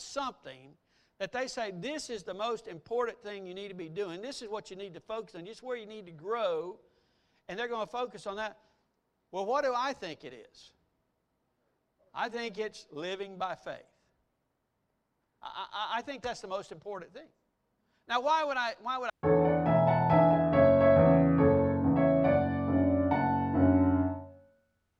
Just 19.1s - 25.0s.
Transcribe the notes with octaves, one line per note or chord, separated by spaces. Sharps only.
E2 D3 A4 C#5
D5 F#5
E1 E5 G#5
F#5 A5
E2 D3 E5 G#5
E5 G#5
F#1 C#5 E5
C#5 E5
E2 C#3
F#1 A4 C#5
E2 C#3
C#5 E5
F#1 D5 F#5
F#2 D3
F#1 F#5 A5
F#2 D3